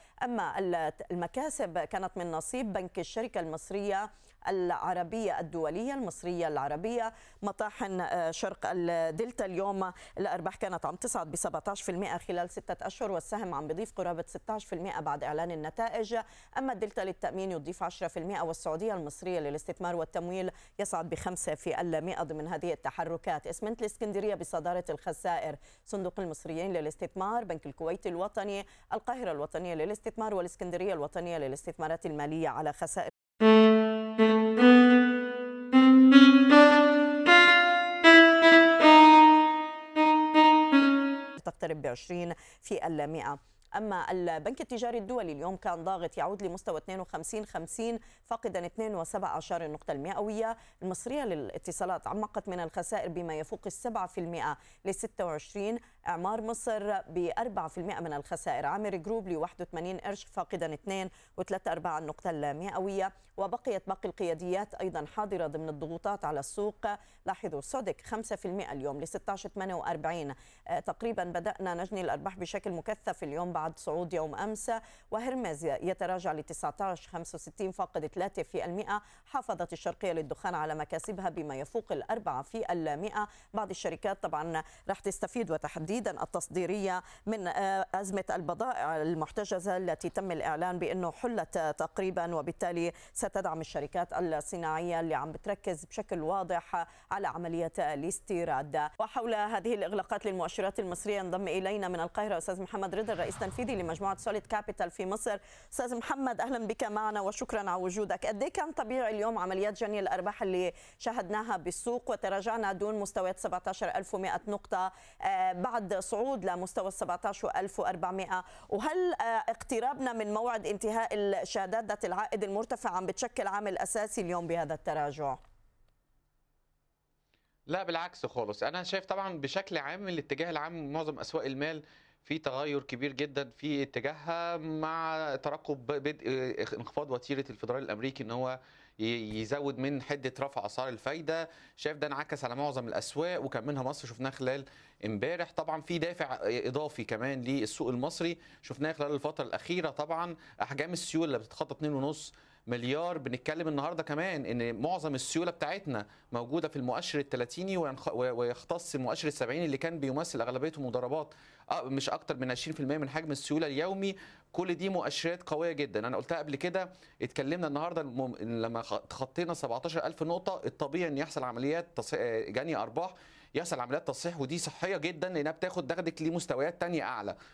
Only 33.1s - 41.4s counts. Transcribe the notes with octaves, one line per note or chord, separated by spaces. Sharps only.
A3
A3
B3
C4
C#4
D4
F4
E4
E4
D#4
D#4
D#4
C#4